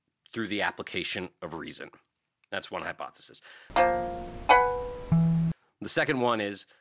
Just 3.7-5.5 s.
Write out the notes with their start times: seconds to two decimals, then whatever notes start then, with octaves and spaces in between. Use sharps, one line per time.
3.76 F3 A#3
4.49 B4 F#5 G#5
5.12 E3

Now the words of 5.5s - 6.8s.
The second one is